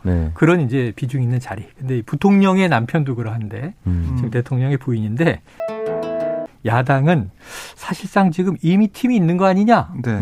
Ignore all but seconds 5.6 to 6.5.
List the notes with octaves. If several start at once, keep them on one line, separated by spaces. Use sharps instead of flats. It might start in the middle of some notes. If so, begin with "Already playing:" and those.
Already playing: E5
A3
E2
E4
D#3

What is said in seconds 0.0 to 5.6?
네. 그런 이제 비중 있는 자리. 근데 부통령의 남편도 그러한데 음. 지금 대통령의 부인인데